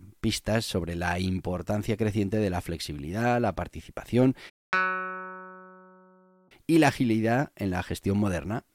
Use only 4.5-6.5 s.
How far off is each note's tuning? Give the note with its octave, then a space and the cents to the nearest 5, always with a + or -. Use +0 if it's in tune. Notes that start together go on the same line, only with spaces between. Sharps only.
F#3 +0